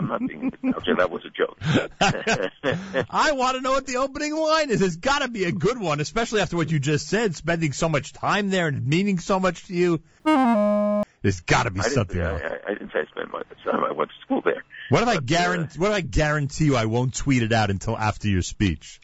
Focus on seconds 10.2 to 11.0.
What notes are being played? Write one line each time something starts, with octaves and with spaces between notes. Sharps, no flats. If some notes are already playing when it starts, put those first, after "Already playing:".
D#4
C4
A#3
G#3